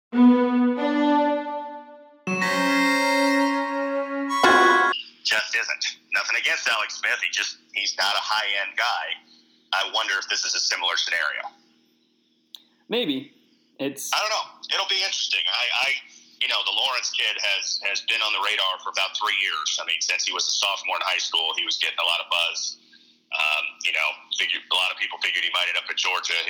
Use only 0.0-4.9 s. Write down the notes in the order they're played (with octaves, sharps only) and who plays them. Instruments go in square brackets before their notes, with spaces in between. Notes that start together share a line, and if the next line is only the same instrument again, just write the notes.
[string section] B3
D4
[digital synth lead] F#3 [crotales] C#6 E7
[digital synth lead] C#4 [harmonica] C5 A#5 [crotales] A#6 B6
[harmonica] B5 C#6
[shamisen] F4 F#4 F#5 [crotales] F6 F#6 G#6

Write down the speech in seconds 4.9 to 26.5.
just isn't. Nothing against Alex Smith. He just he's not a high end guy. I wonder if this is a similar scenario. Maybe it's. I don't know. It'll be interesting. I, I, you know, the Lawrence kid has has been on the radar for about three years. I mean, since he was a sophomore in high school, he was getting a lot of buzz. Um, you know, figured, a lot of people figured he might end up at Georgia,